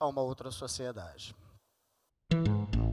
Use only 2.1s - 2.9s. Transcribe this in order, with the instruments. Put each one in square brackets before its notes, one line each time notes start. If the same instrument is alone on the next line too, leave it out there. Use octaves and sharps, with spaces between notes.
[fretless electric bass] E3
G#2
A1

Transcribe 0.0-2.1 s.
a uma outra sociedade.